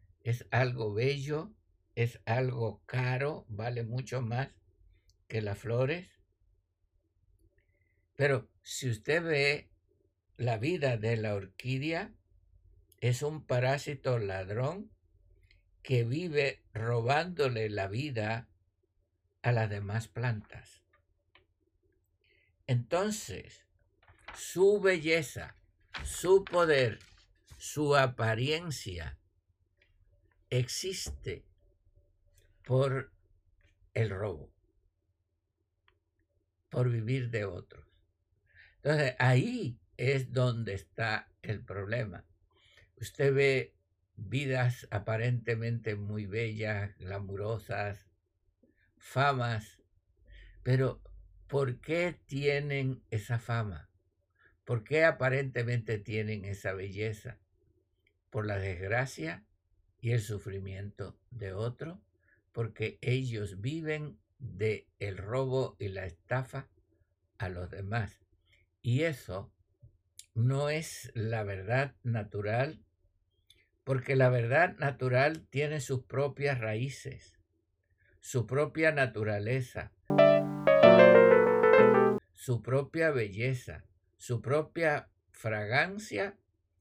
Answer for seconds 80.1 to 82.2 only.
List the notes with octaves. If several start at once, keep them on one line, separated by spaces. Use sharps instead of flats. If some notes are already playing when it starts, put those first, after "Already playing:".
Already playing: D3 G3
D5 E5
C#5 D#5
A#2 F#3 D5 E5
C5 D5
A#4 C5
A4 B4
A4 B4
A4 B4
C5
B2 G#3 A4 B4
G4 A4